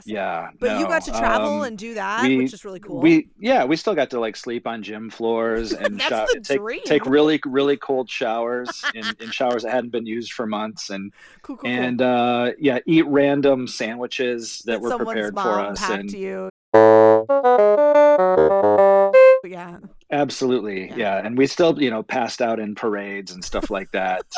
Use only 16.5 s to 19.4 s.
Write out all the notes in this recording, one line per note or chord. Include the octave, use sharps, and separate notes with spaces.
A2
C#4
B3
G#3
D4
D4
F#3
D#2
G3
G#2
G3
C5